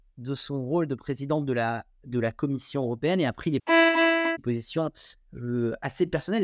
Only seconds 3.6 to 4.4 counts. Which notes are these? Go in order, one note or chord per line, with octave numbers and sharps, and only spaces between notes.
E4
E4